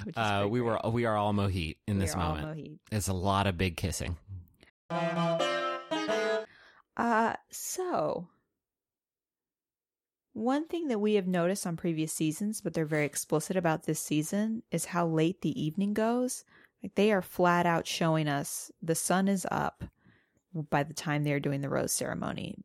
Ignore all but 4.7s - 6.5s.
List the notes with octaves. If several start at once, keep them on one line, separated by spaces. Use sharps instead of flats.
E3 F3
E3
C4 F4 D5
D#4 G#4
G#3 A3 B3